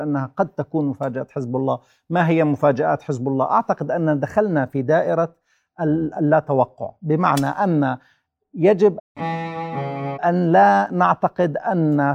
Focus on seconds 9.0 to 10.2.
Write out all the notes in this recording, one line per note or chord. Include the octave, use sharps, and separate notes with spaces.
E3
C#3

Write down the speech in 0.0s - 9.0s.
أنها قد تكون مفاجآت حزب الله. ما هي مفاجآت حزب الله؟ أعتقد أن دخلنا في دائرة اللا توقع بمعنى أن يجب